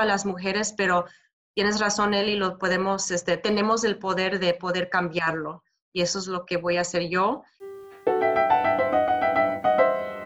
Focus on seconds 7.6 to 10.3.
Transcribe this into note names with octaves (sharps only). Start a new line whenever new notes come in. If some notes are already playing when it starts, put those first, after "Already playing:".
Already playing: G4
F#4 A4
E5 G5
E5 G5
F#5 A5
E5 G5
C5 E5
D#5 F#5
D#5 F#5
E5 G5
E5 G5
D#5 F#5
C5 E5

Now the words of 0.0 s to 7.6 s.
las mujeres, pero tienes razón, Eli, lo podemos, este, tenemos el poder de poder cambiarlo y eso es lo que voy a hacer yo.